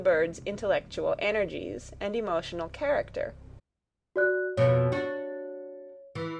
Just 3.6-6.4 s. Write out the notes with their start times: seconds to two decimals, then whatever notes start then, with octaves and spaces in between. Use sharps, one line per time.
4.16 F#4 D5 F#6
4.57 F2 B2 C#5
4.92 D4 F#4
6.15 E3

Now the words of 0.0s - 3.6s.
bird's intellectual energies and emotional character,